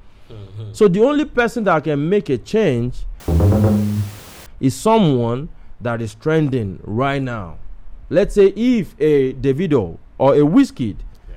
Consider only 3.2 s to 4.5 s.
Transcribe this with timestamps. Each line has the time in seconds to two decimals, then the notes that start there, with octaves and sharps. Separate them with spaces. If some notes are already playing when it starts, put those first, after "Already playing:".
3.28 E2
3.40 G2
3.52 G#2
3.64 G#2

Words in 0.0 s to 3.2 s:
Mhm. So the only person that can make a change